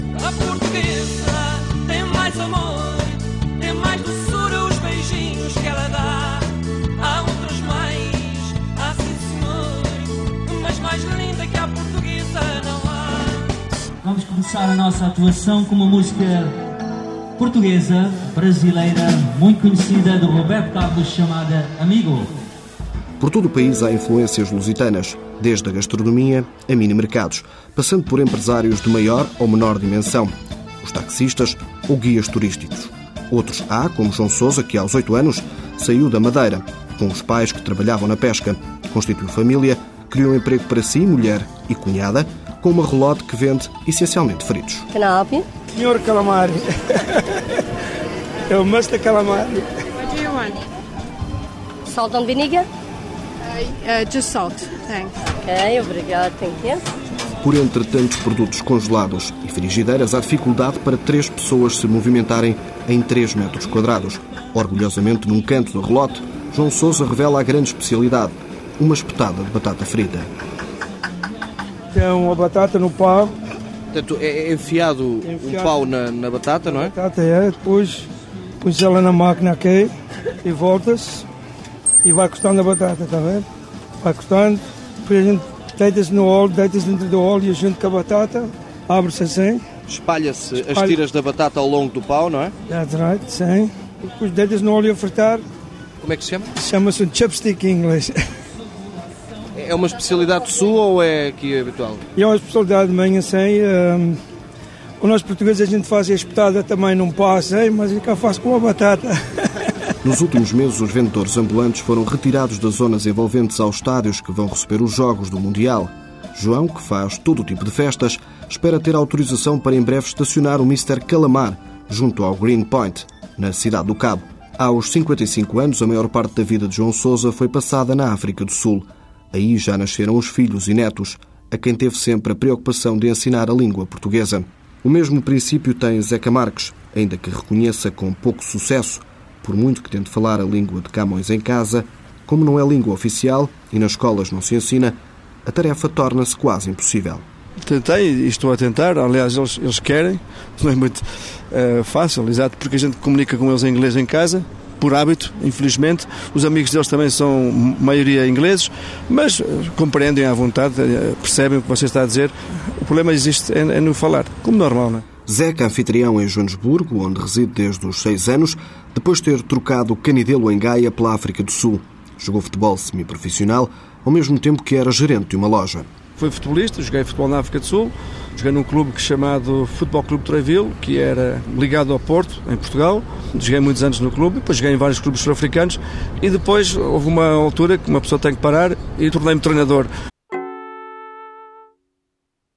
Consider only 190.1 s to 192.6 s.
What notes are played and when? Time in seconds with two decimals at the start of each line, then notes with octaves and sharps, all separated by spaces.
190.32 C#4 F#4 A4